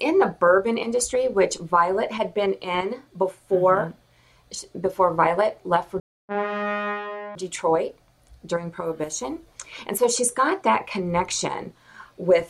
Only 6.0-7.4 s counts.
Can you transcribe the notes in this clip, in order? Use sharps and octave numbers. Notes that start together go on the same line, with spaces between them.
G#3